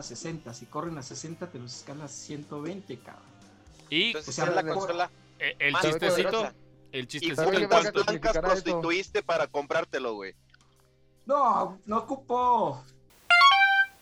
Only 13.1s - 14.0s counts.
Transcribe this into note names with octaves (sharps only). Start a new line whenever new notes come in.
F5
C#6
G5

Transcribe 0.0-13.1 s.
60. Si corren a 60, te los escala a 120, cabrón. Y o sea, la consola eh, el chistecito, el chistecito en cuánto blancas constituiste para comprártelo, güey. No, no ocupo.